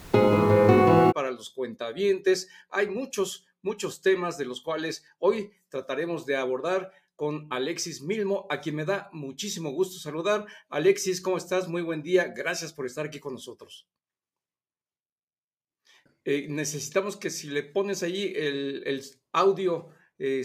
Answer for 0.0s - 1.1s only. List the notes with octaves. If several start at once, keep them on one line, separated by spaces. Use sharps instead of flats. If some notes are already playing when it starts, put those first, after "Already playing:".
G#2 G#4
E3
G#2
B3 F#4
E3